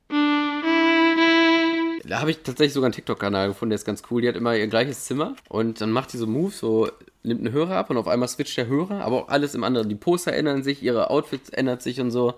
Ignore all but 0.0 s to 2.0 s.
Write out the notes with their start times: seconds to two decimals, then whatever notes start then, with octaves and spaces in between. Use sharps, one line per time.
0.11 D4
0.64 E4
1.18 E4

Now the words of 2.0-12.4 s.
da habe ich tatsächlich sogar einen TikTok-Kanal gefunden, der ist ganz cool. Die hat immer ihr gleiches Zimmer und dann macht die so Moves, so nimmt einen Hörer ab und auf einmal switcht der Hörer, aber auch alles im anderen. Die Poster ändern sich, ihre Outfits ändert sich und so.